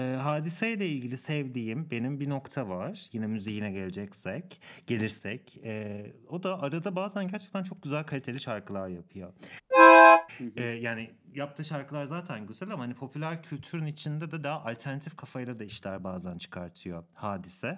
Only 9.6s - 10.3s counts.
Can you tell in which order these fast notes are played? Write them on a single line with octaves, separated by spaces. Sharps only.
C5 G#5 E4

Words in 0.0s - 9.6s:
hadiseyle ilgili sevdiğim benim bir nokta var. Yine müziğine geleceksek, gelirsek. E, o da arada bazen gerçekten çok güzel kaliteli şarkılar yapıyor.